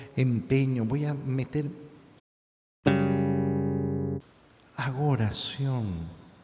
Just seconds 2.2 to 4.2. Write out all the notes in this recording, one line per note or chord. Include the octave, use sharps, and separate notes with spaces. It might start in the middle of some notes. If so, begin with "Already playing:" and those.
F#2 C#3 G3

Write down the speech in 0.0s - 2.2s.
empeño, voy a meter,